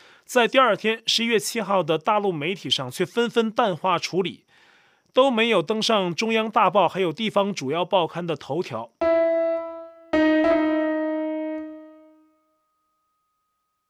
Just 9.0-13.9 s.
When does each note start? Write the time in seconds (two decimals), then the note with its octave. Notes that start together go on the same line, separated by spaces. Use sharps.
9.01 E4
10.13 D#4
10.44 E4
10.50 D#4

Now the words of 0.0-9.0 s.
在第二天十一月七号的大陆媒体上却纷纷淡化处理，都没有登上中央大报还有地方主要报刊的头条。